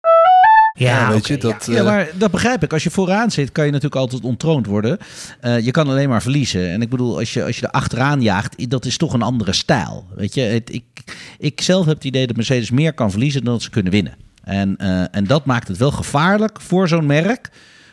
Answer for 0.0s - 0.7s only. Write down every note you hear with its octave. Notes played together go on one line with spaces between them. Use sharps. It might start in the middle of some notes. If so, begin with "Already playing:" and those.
E5
F#5
A5
A5